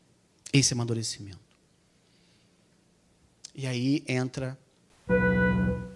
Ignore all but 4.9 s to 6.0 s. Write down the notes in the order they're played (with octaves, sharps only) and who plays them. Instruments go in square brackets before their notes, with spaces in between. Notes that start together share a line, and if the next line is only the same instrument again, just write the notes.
[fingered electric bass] D#1 B1 F#3 [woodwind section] B4